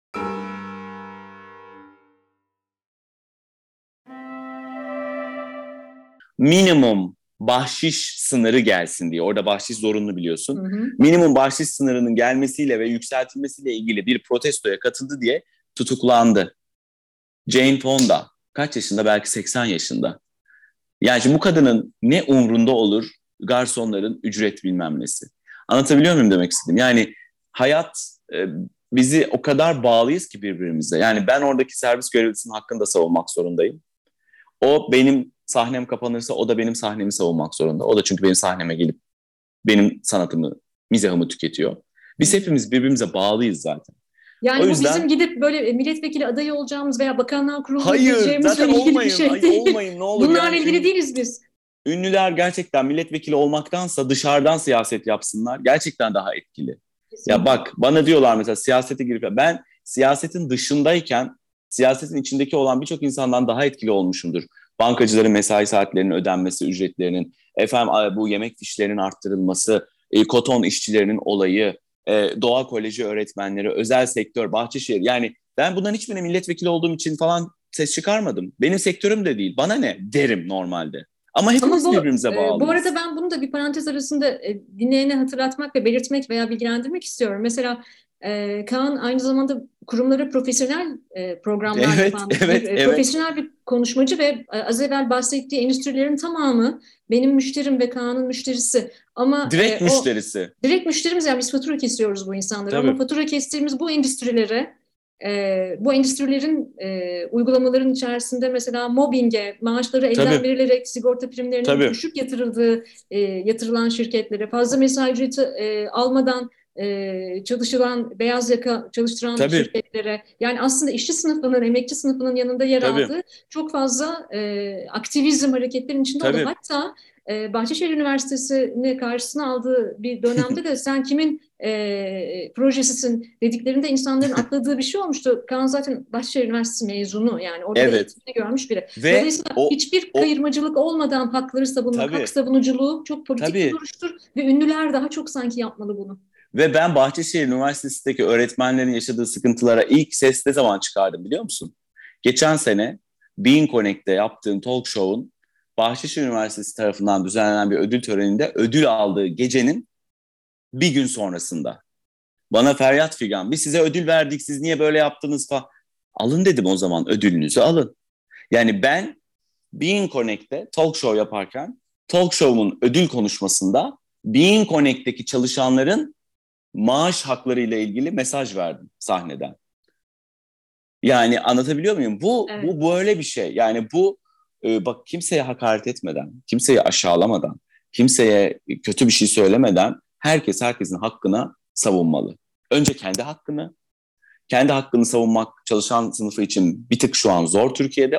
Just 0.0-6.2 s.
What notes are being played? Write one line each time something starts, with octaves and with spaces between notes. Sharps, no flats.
G2 A#4 G#5 E6 D7
C4 E5
D5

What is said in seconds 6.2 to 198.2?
minimum bahşiş sınırı gelsin diye. Orada bahşiş zorunlu biliyorsun. Hı hı. Minimum bahşiş sınırının gelmesiyle ve yükseltilmesiyle ilgili bir protestoya katıldı diye tutuklandı. Jane Fonda kaç yaşında? Belki 80 yaşında. Yani bu kadının ne umrunda olur garsonların ücret bilmem nesi. Anlatabiliyor muyum demek istedim? Yani hayat e, bizi o kadar bağlıyız ki birbirimize. Yani ben oradaki servis görevlisinin hakkını da savunmak zorundayım. O benim sahnem kapanırsa o da benim sahnemi savunmak zorunda. O da çünkü benim sahneme gelip benim sanatımı, mizahımı tüketiyor. Biz hepimiz birbirimize bağlıyız zaten. Yani o yüzden... bu bizim gidip böyle e, milletvekili adayı olacağımızla veya bakanlığa kuruluna gireceğimizle ilgili olmayın, bir şey değil. olmayın, ne olur. Bunlarla yani. ilgili değiliz biz. Ünlüler gerçekten milletvekili olmaktansa dışarıdan siyaset yapsınlar. Gerçekten daha etkili. Kesinlikle. Ya bak bana diyorlar mesela siyasete girip ben siyasetin dışındayken siyasetin içindeki olan birçok insandan daha etkili olmuşumdur. Bankacıların mesai saatlerinin ödenmesi, ücretlerinin, efendim bu yemek fişlerinin arttırılması, e, koton işçilerinin olayı, e, doğa koleji öğretmenleri, özel sektör, Bahçeşehir. Yani ben bundan hiçbirine milletvekili olduğum için falan ses çıkarmadım. Benim sektörüm de değil. Bana ne derim normalde. Ama hepimiz Ama bu, birbirimize bağlıyız. E, bu arada ben bunu da bir parantez arasında e, dinleyene hatırlatmak ve belirtmek veya bilgilendirmek istiyorum. Mesela e, Kaan aynı zamanda kurumlara profesyonel e, programlar evet, yapan evet, bir, e, evet. profesyonel bir konuşmacı ve e, az evvel bahsettiği endüstrilerin tamamı benim müşterim ve Kaan'ın müşterisi. Ama direkt e, müşterisi. O, direkt müşterimiz yani biz fatura kesiyoruz bu insanlara Tabii. ama fatura kestiğimiz bu endüstrilere e, bu endüstrilerin e, uygulamaların içerisinde mesela mobbinge, maaşları elden Tabii. verilerek sigorta primlerinin Tabii. düşük yatırıldığı, e, yatırılan şirketlere, fazla mesai ücreti e, almadan e, çalışılan, beyaz yaka çalıştıran Tabii. şirketlere, yani aslında işçi sınıfının, emekçi sınıfının yanında yer Tabii. aldığı çok fazla e, aktivizm hareketlerin içinde Tabii. oldu. Hatta e, Bahçeşehir Üniversitesi'ni karşısına aldığı bir dönemde de sen kimin e, projesisin dediklerinde insanların atladığı bir şey olmuştu. Kaan zaten Bahçeşehir Üniversitesi mezunu yani orada evet. görmüş biri. Ve Dolayısıyla o, hiçbir o, kayırmacılık olmadan hakları savunmak, tabii, hak savunuculuğu çok politik tabii. bir duruştur ve ünlüler daha çok sanki yapmalı bunu. Ve ben Bahçeşehir Üniversitesi'ndeki öğretmenlerin yaşadığı sıkıntılara ilk ses ne zaman çıkardım biliyor musun? Geçen sene Bean Connect'te yaptığım talk show'un Bahçeşehir Üniversitesi tarafından düzenlenen bir ödül töreninde ödül aldığı gecenin bir gün sonrasında. Bana feryat figan, biz size ödül verdik, siz niye böyle yaptınız falan. Alın dedim o zaman, ödülünüzü alın. Yani ben Bean Connect'te talk show yaparken, talk show'umun ödül konuşmasında Bean Connect'teki çalışanların maaş hakları ile ilgili mesaj verdim sahneden. Yani anlatabiliyor muyum? Bu evet. bu böyle bir şey. Yani bu e, bak kimseye hakaret etmeden, kimseyi aşağılamadan, kimseye kötü bir şey söylemeden herkes herkesin hakkına savunmalı. Önce kendi hakkını, kendi hakkını savunmak çalışan sınıfı için bir tık şu an zor Türkiye'de.